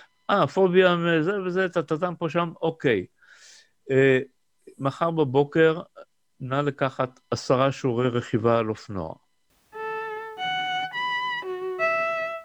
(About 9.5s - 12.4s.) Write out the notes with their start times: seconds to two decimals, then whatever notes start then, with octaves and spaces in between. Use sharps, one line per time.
9.76 A4
10.39 F#5
10.95 B5
11.46 F#4
11.80 E5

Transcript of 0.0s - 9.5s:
אה, פוביה, זה וזה, טטטם פה שם, אוקיי. מחר בבוקר נא לקחת עשרה שיעורי רכיבה על אופנוע.